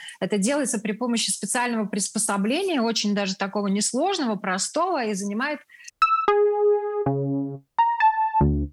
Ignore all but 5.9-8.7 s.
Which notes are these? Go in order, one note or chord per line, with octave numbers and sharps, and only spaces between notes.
E6
G#4
C#3
A#5
A5
D2